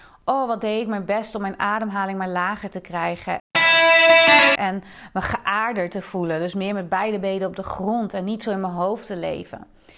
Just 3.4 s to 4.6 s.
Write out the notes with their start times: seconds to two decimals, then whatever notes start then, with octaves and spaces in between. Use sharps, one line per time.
3.56 E4
4.10 E4
4.28 D4
4.39 C#4